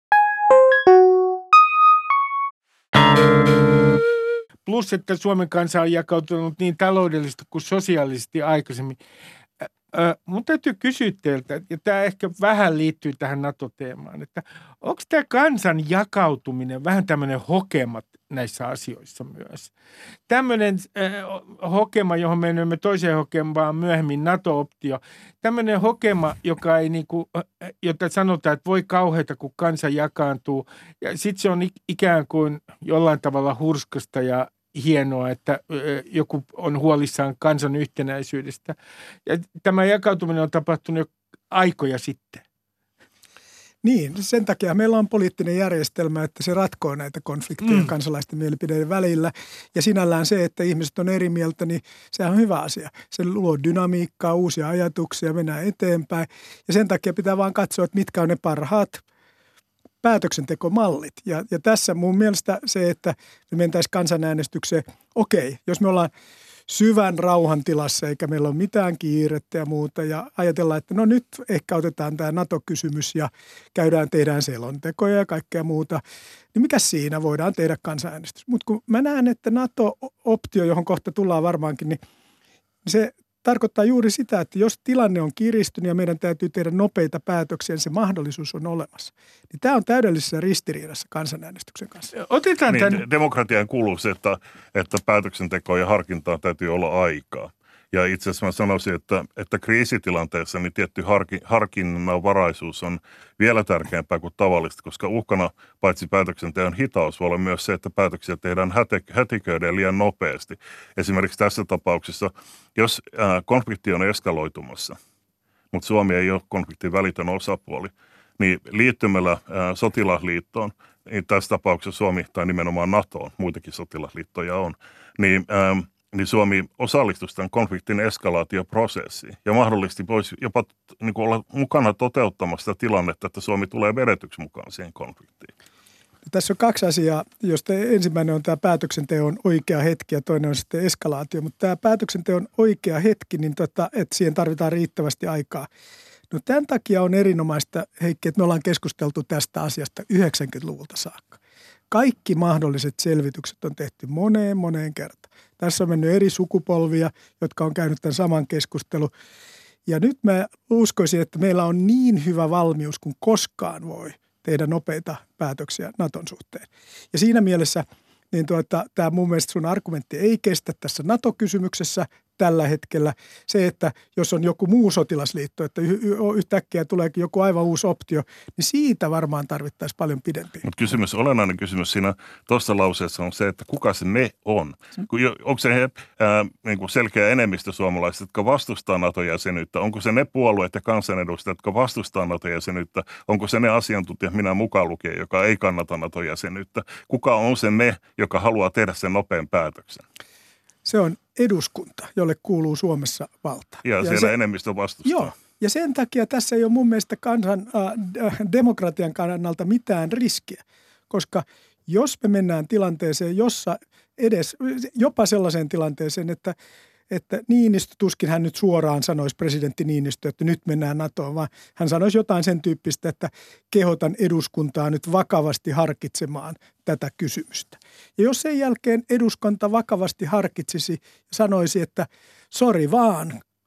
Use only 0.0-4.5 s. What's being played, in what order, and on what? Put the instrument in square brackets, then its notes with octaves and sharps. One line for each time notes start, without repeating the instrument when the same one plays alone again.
[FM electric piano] G#5
C5
G#6
F#4
D#6
C#6
[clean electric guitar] C#2 D3 [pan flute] A#5
[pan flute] A#4
A#4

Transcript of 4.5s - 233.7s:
Plus, että Suomen kansa on jakautunut niin taloudellisesti kuin sosiaalisesti aikaisemmin. Mun täytyy kysyä teiltä, ja tämä ehkä vähän liittyy tähän NATO-teemaan, että onko tämä kansan jakautuminen vähän tämmöinen hokemat näissä asioissa myös? Tämmöinen äh, hokema, johon menemme toiseen hokemaan myöhemmin, NATO-optio, tämmöinen hokema, joka ei niinku, jota sanotaan, että voi kauheita, kun kansa jakaantuu, ja sitten se on ikään kuin jollain tavalla hurskasta ja hienoa, että joku on huolissaan kansan yhtenäisyydestä. Ja tämä jakautuminen on tapahtunut jo aikoja sitten. Niin, sen takia meillä on poliittinen järjestelmä, että se ratkoo näitä konflikteja mm. kansalaisten mielipideiden välillä. Ja sinällään se, että ihmiset on eri mieltä, niin se on hyvä asia. Se luo dynamiikkaa, uusia ajatuksia, mennään eteenpäin. Ja sen takia pitää vaan katsoa, että mitkä on ne parhaat– päätöksentekomallit. Ja, ja tässä mun mielestä se, että me mentäisiin kansanäänestykseen, okei, jos me ollaan syvän rauhan tilassa eikä meillä ole mitään kiirettä ja muuta ja ajatellaan, että no nyt ehkä otetaan tämä NATO-kysymys ja käydään, tehdään selontekoja ja kaikkea muuta, niin mikä siinä voidaan tehdä kansanäänestys. Mutta kun mä näen, että NATO-optio, johon kohta tullaan varmaankin, niin se tarkoittaa juuri sitä, että jos tilanne on kiristynyt ja meidän täytyy tehdä nopeita päätöksiä, niin se mahdollisuus on olemassa. Niin tämä on täydellisessä ristiriidassa kansanäänestyksen kanssa. Otetaan niin, tämän... Demokratiaan kuuluu se, että, että päätöksentekoa ja harkintaa täytyy olla aikaa. Ja itse asiassa mä sanoisin, että, että kriisitilanteessa niin tietty harki, harkinnanvaraisuus on vielä tärkeämpää kuin tavallista, koska uhkana paitsi päätöksenteon hitaus voi olla myös se, että päätöksiä tehdään hätiköiden liian nopeasti. Esimerkiksi tässä tapauksessa, jos ää, konflikti on eskaloitumassa, mutta Suomi ei ole konfliktin välitön osapuoli, niin liittymällä ää, sotilasliittoon, niin tässä tapauksessa Suomi tai nimenomaan NATOon, muitakin sotilasliittoja on, niin ää, niin Suomi osallistuisi tämän konfliktin eskalaatioprosessiin ja mahdollisesti voisi jopa niin kuin olla mukana toteuttamassa sitä tilannetta, että Suomi tulee vedetyksi mukaan siihen konfliktiin. Tässä on kaksi asiaa, josta ensimmäinen on tämä päätöksenteon oikea hetki ja toinen on sitten eskalaatio. Mutta tämä päätöksenteon oikea hetki, niin tota, että siihen tarvitaan riittävästi aikaa. No tämän takia on erinomaista, Heikki, että me ollaan keskusteltu tästä asiasta 90-luvulta saakka. Kaikki mahdolliset selvitykset on tehty moneen moneen kertaan. Tässä on mennyt eri sukupolvia, jotka on käynyt tämän saman keskustelun. Ja nyt mä uskoisin, että meillä on niin hyvä valmius kuin koskaan voi tehdä nopeita päätöksiä Naton suhteen. Ja siinä mielessä niin tuota, tämä mun mielestä sun argumentti ei kestä tässä NATO-kysymyksessä tällä hetkellä. Se, että jos on joku muu sotilasliitto, että yhtäkkiä tulee joku aivan uusi optio, niin siitä varmaan tarvittaisiin paljon pidempi. Mutta kysymys, olennainen kysymys siinä tuossa lauseessa on se, että kuka se ne on? Onko se he, ää, niin kuin selkeä enemmistö suomalaisista, jotka vastustaa NATO-jäsenyyttä? Onko se ne puolueet ja kansanedustajat, jotka vastustaa NATO-jäsenyyttä? Onko se ne asiantuntijat, minä mukaan lukien, joka ei kannata NATO-jäsenyyttä? Kuka on se ne, joka haluaa tehdä sen nopean päätöksen? Se on eduskunta, jolle kuuluu Suomessa valta. Ja, ja siellä se, enemmistö vastustaa. Joo, ja sen takia tässä ei ole mun mielestä kansan, äh, demokratian kannalta mitään riskiä, koska jos me mennään tilanteeseen, jossa edes, jopa sellaiseen tilanteeseen, että että Niinistö, tuskin hän nyt suoraan sanoisi presidentti Niinistö, että nyt mennään NATOon, vaan hän sanoisi jotain sen tyyppistä, että kehotan eduskuntaa nyt vakavasti harkitsemaan tätä kysymystä. Ja jos sen jälkeen eduskunta vakavasti harkitsisi ja sanoisi, että sori vaan,